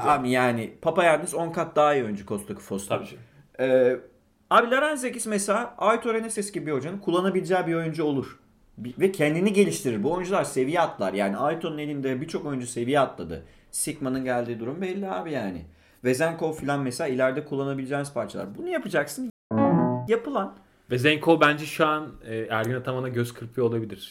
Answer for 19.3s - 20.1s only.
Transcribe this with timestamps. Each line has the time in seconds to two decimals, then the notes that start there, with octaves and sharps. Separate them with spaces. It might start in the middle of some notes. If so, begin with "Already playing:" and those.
19.51 A2
19.58 C#4
19.64 F3
19.71 E3
19.78 B2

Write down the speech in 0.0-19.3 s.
Abi yani Papayannis 10 kat daha iyi oyuncu Costa Kufos'tan. Tabii canım. Ee, abi Larenzekis mesela Aitor Eneses gibi bir hocanın kullanabileceği bir oyuncu olur. Ve kendini geliştirir. Bu oyuncular seviye atlar. Yani Aitor'un elinde birçok oyuncu seviye atladı. Sigma'nın geldiği durum belli abi yani. Vezenkov falan mesela ileride kullanabileceğiniz parçalar. Bunu yapacaksın.